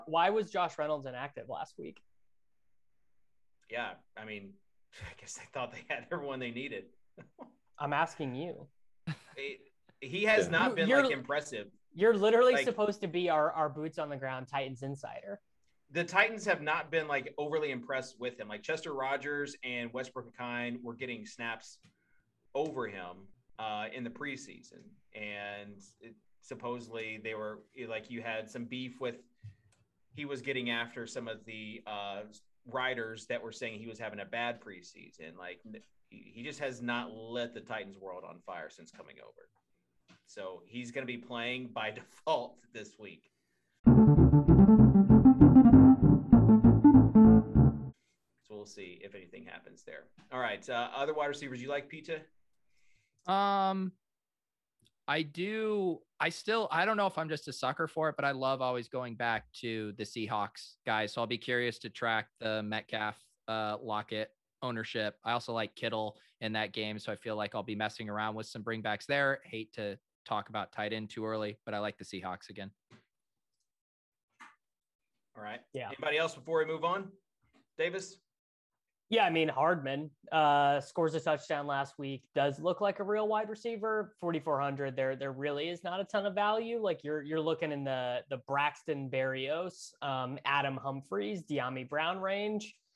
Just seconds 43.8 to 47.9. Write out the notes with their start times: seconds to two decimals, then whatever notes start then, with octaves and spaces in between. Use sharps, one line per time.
43.87 D2 C3 A#3
43.97 A3
44.07 D3
44.17 D2 C3 E3
44.33 D3
44.48 C2 E3
44.51 C3
44.59 G3
44.68 A3
44.78 C2 C3 A3
44.94 G3
45.09 E2 C3 A3
45.13 F1
45.25 C4
45.40 F1 E2 C3 D4
45.56 C4
45.65 A#3
45.71 A1 G2 D3 C4
46.02 A1 G2 D3
46.32 A1 A#3
46.37 A2
46.49 A3
46.64 A1 A2 A#3
46.84 D4
46.94 A1 A2 C4
47.15 A3
47.25 A1 A2
47.55 D2 C3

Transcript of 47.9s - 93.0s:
So we'll see if anything happens there. All right. Uh, other wide receivers you like, Pita? Um, I do. I still. I don't know if I'm just a sucker for it, but I love always going back to the Seahawks guys. So I'll be curious to track the Metcalf, uh, Lockett ownership. I also like Kittle in that game, so I feel like I'll be messing around with some bringbacks there. Hate to talk about tight end too early, but I like the Seahawks again. All right. Yeah. Anybody else before we move on? Davis? Yeah, I mean Hardman uh, scores a touchdown last week. Does look like a real wide receiver. Forty four hundred. There, there really is not a ton of value. Like you're you're looking in the the Braxton Berrios, um, Adam Humphries, Dyami Brown range